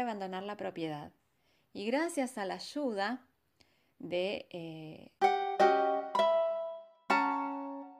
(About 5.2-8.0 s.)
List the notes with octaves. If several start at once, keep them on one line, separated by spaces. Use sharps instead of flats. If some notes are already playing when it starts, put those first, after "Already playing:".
G4 F#5
C#4 F#4 G4 D#5
E5 B5
C#4 F#5 A5 A#5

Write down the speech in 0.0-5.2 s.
abandonar la propiedad. Y gracias a la ayuda de, eh,